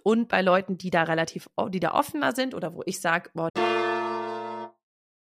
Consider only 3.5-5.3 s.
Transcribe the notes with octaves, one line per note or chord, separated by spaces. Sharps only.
A#2 A3 F4